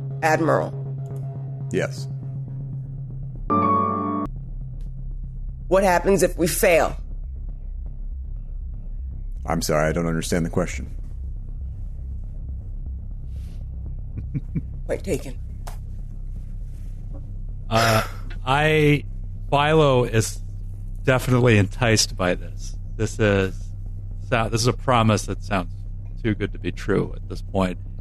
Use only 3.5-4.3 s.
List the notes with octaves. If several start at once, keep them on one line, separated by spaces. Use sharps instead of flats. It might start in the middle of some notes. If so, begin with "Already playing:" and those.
Already playing: G2 F#3 A3 D6
C#6